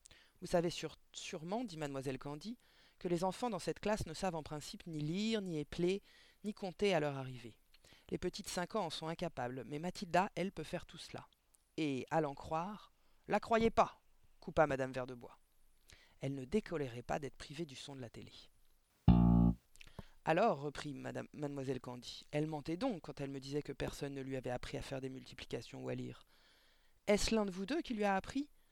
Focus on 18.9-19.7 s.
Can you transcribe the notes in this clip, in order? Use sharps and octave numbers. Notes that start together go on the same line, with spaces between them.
A#1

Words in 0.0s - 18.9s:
Vous savez sûrement, dit mademoiselle Candy, que les enfants dans cette classe ne savent en principe ni lire, ni épeler, ni compter à leur arrivée. Les petites cinq ans en sont incapables, mais Mathilda, elle, peut faire tout cela. Et, à l'en croire, la croyez pas coupa madame Verdebois. Elle ne décolérait pas d'être privée du son de la télé.